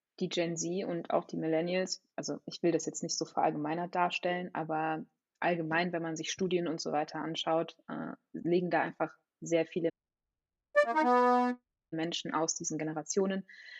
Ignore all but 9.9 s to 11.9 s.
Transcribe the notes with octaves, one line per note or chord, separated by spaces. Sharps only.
D5
A#3
D#4
B3